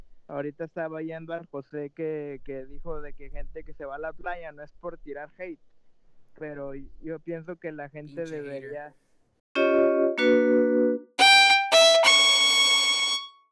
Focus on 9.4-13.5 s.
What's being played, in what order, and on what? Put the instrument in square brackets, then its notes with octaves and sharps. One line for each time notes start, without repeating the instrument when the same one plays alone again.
[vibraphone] C#4 F4 G4 C#5 D#5
A#3 D4 F#4 B4
[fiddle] G5
E5
C#6